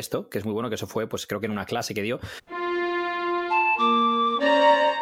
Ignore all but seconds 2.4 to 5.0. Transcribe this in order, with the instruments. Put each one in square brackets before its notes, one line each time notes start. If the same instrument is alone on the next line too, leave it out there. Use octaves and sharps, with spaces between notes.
[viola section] F4
[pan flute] A5
[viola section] A#3 [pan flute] D6
[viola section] C#4 C5 A#5 [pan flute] D5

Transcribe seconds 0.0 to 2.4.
esto, que es muy bueno, que eso fue, pues creo que en una clase que dio,